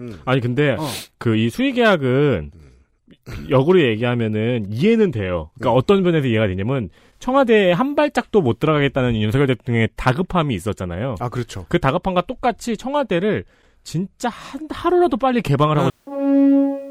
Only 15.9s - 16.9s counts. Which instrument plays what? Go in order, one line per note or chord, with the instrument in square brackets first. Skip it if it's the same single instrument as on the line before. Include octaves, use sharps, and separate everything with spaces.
[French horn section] C#4